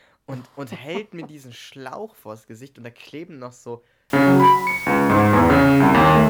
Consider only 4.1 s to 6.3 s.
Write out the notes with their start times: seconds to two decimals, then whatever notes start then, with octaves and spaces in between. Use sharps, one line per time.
4.13 C#3
4.26 F#3
4.40 B5
4.67 C#7
4.86 C#2
5.10 G#2
5.33 E2
5.50 C#3
5.80 C2
5.94 D#2
6.14 A3